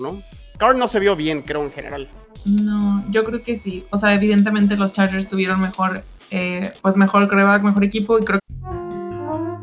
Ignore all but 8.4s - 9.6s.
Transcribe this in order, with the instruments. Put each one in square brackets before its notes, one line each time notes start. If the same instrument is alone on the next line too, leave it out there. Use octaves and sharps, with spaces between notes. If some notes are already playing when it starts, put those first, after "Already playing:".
[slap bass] F1
[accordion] F#4
[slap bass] G#1 [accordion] F4
[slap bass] G3
G#2
[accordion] D4
D#4
[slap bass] G#2 [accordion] E4
[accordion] F4